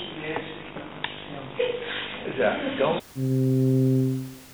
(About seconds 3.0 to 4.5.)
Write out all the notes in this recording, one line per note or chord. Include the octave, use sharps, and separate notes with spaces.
C3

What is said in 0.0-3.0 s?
Então.